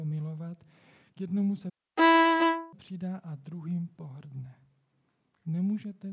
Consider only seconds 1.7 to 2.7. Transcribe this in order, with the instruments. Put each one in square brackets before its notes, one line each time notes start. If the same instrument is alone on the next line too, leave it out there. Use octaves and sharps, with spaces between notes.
[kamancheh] E4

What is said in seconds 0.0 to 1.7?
milovat, k jednomu se